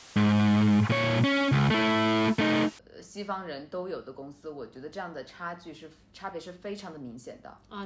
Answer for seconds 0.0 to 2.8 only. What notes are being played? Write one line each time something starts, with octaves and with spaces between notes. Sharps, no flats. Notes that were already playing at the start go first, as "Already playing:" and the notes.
G#2
A#2 C#5
C#4
C#2
A3 E4
A3 D#4